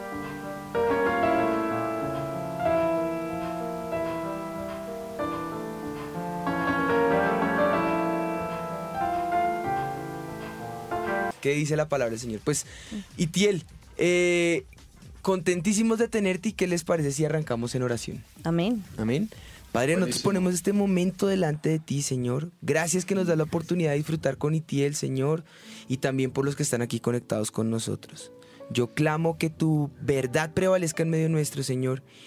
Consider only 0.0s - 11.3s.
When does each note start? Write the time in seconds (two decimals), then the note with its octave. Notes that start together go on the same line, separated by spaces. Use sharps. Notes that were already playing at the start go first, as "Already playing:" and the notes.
Already playing: G3 A#3 G4
0.12 D3
0.43 G3
0.74 G3 A#3 A#4
0.90 C#4 C#5
1.06 A#3 F4 F5
1.23 E4 E5
1.38 A3
1.71 A#2
2.01 C#3
2.33 F3
2.60 F5
2.65 E3 E4 E5
2.97 A#3
3.29 F3
3.60 A#3
3.92 E3 E4 E5
4.24 G3
4.56 G3
4.87 A#3
5.19 E3 D4 D5
5.52 A3
5.83 D3
6.15 F3
6.47 E3 C#4 C#5
6.67 C#4 C#5
6.78 A#3
6.88 A#3 A#4
7.11 F3 G3 G4
7.26 A3 A4
7.42 A3 C#4 C#5
7.57 D4 D5
7.73 F3 E4 E5
8.05 A#3
8.37 E3
8.70 G3
8.95 G5
9.01 E3 F4 F5
9.32 A3 F4 F5
9.64 C#3 G4 G5
9.96 E3
10.28 A3
10.59 A#2
10.91 A3 F4 F5
11.07 G3 G4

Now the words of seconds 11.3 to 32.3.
¿Qué dice la palabra del Señor? Pues, Itiel, eh, contentísimos de tenerte y qué les parece si arrancamos en oración. Amén. Amén. Padre, nosotros ponemos este momento delante de ti, Señor. Gracias que nos da la oportunidad de disfrutar con Itiel, Señor, y también por los que están aquí conectados con nosotros. Yo clamo que tu verdad prevalezca en medio nuestro, Señor.